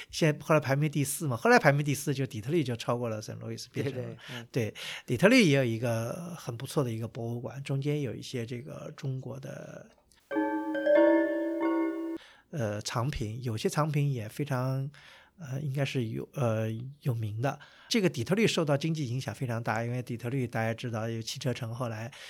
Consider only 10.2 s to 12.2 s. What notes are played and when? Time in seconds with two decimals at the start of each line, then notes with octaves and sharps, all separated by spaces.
10.31 D#4 G#4 C#5
10.74 C#5
10.86 D5
10.95 E4 G4 C5 D#5
11.61 E4 G4 C5